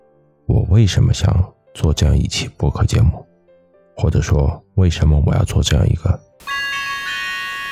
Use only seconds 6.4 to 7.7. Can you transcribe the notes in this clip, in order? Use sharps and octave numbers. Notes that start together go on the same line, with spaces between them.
C#6 G#6 B6 F7
C#6 G#6 A#6 C#7 E7 G7
C#6
F#6 A6 A#6 D#7 G7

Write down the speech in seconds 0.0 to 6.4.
我为什么想做这样一期播客节目，或者说，为什么我要做这样一个。